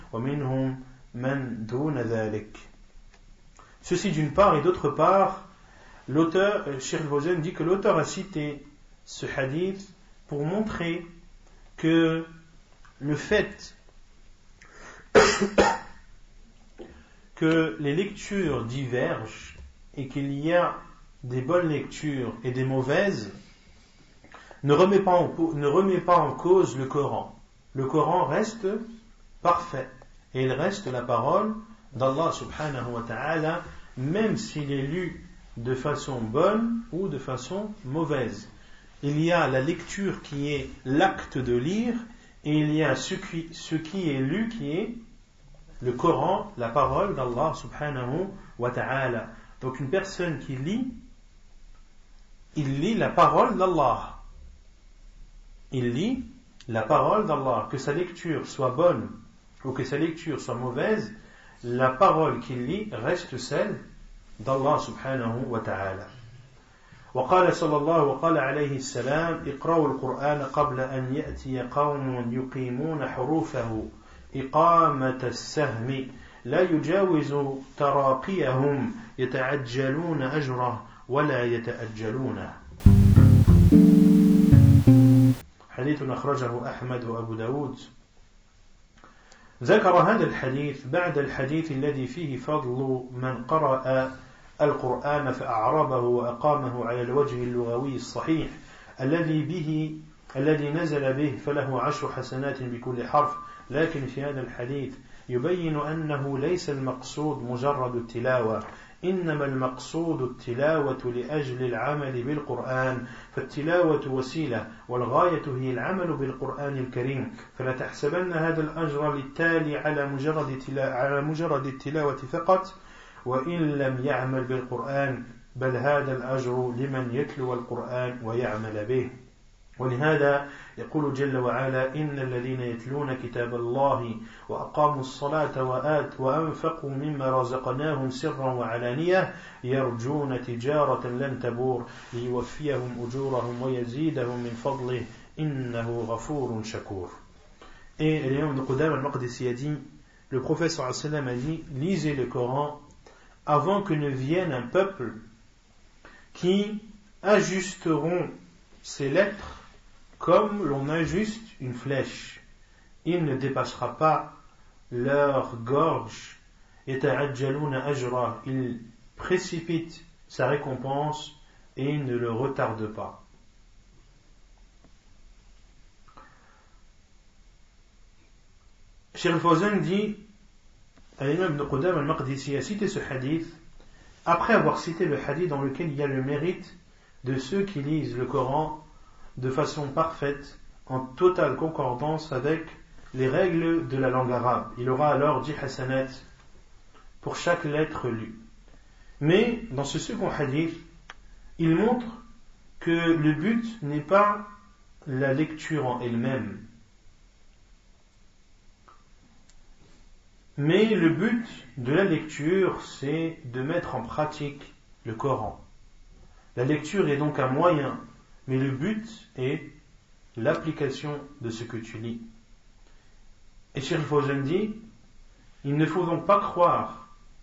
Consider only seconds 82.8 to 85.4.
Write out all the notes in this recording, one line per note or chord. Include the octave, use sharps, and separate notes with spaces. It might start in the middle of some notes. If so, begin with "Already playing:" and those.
E1 G2
A1 G2 C3 C4
G#1 F2
F3 G3 A3 D4
F#2 A2 C#3
B2 C4